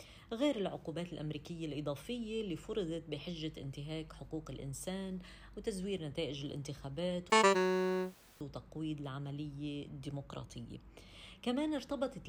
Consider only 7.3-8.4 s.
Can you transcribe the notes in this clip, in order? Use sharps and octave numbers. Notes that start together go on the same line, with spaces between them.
A3
G3
F#3